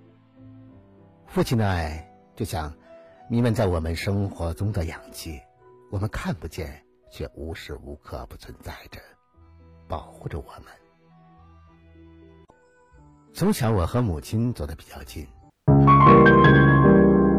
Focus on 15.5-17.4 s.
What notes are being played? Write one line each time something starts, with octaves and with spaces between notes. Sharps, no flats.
C#2
C#6
C6
C#3 E3 G3 A#3 C#6
G6
C#2 G#6
C#3 E3 G3 A#3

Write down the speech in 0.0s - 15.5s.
父亲的爱就像弥漫在我们生活中的氧气。我们看不见，却无时无刻不存在着，保护着我们。从小，我和母亲走得比较近，